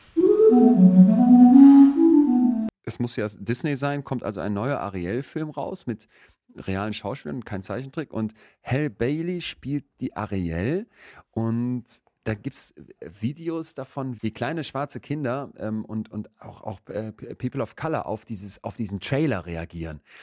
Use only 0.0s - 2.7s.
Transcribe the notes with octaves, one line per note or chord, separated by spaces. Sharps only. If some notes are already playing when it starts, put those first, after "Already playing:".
E4
F#4
G#4
A4
B3
A3
F#3
F#3
A3
B3
B3
B3
C#4
E4
D4
B3
A3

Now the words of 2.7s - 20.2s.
Es muss ja Disney sein, kommt also ein neuer Ariel-Film raus mit realen Schauspielern, kein Zeichentrick. Und Hal Bailey spielt die Ariel und da gibt's Videos davon, wie kleine schwarze Kinder ähm, und, und auch, auch äh, People of Color auf, dieses, auf diesen Trailer reagieren.